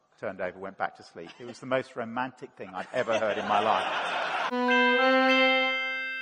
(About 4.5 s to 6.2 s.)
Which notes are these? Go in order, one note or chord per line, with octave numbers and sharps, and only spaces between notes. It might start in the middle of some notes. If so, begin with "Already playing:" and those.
Already playing: B3
G6 C7 E7 G7
C4 E6
G6 C7 E7 G7